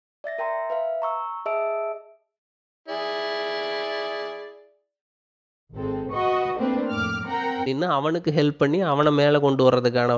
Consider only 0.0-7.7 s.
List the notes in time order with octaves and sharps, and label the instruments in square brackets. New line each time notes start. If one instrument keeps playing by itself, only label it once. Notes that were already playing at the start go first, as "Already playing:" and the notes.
[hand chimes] D5 E5 A6 A#6
A#4 E5 G5 A#5 C6
B4 E5 F5
A#5 C#6 E6
G#4 D#5 E5 A5 E6 D7
[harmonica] E4 G#4 D5
[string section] G#1 G#3 C4 A4
F#4 B4 D#5 C#6
A3 A#3 C4 D4 B4
F2 A2 D6 F6
C4 A#4 F#5 G5 A#5